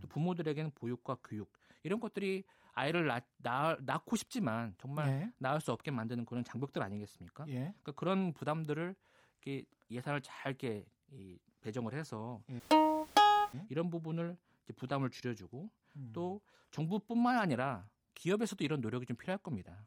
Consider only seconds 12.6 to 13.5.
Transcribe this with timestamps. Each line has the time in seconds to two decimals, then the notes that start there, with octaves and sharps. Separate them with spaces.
12.71 D#4
13.17 G#4